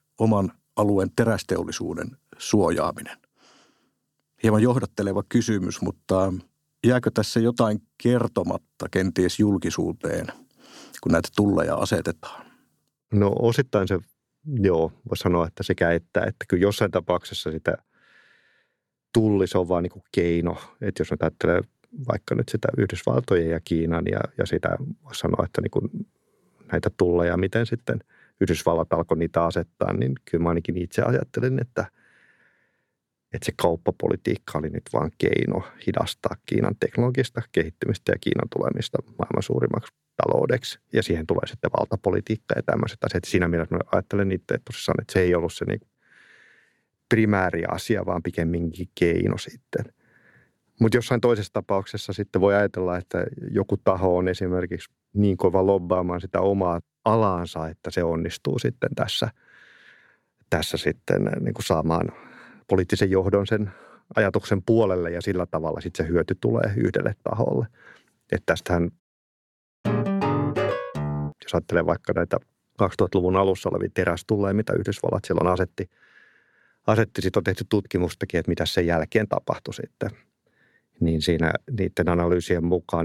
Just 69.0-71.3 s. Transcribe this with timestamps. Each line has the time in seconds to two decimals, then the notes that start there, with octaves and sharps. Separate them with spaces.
69.85 A#2 D3 G3 G#3
70.06 G3
70.21 G#2 B2 D3 G#4 G#5 A#5
70.56 G#2 F#4 G#4 C#5 D5
70.69 B4 C#5
70.95 D2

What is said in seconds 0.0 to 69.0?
oman alueen terästeollisuuden suojaaminen? Hieman johdatteleva kysymys, mutta jääkö tässä jotain kertomatta kenties julkisuuteen, kun näitä tulleja asetetaan? No osittain se, joo, voi sanoa, että sekä että, että kyllä jossain tapauksessa sitä tulli, se on vaan niin kuin keino. Että jos ajattelee vaikka nyt sitä Yhdysvaltojen ja Kiinan ja, ja sitä, voisi sanoa, että niin kuin näitä tulleja, miten sitten– Yhdysvallat alkoi niitä asettaa, niin kyllä mä ainakin itse ajattelen, että, että se kauppapolitiikka oli nyt vain keino hidastaa Kiinan teknologista kehittymistä ja Kiinan tulemista maailman suurimmaksi taloudeksi. Ja siihen tulee sitten valtapolitiikka ja tämmöiset asiat. Siinä mielessä mä ajattelen itse, että tosissaan, että se ei ollut se niin primääri asia, vaan pikemminkin keino sitten. Mutta jossain toisessa tapauksessa sitten voi ajatella, että joku taho on esimerkiksi niin kova lobbaamaan sitä omaa alaansa, että se onnistuu sitten tässä, tässä sitten niin kuin saamaan poliittisen johdon sen ajatuksen puolelle ja sillä tavalla sitten se hyöty tulee yhdelle taholle. Että tästähän,